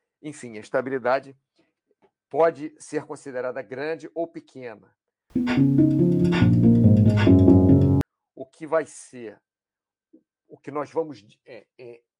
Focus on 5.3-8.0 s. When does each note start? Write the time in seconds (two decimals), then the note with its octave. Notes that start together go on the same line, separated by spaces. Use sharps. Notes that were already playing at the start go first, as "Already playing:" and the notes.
5.35 B3
5.57 C#3
5.78 D#4
5.99 F3
6.20 F3
6.41 A#1
6.63 A#3
6.84 G#2
7.06 G#3
7.27 F#2
7.48 F#2
7.69 C#3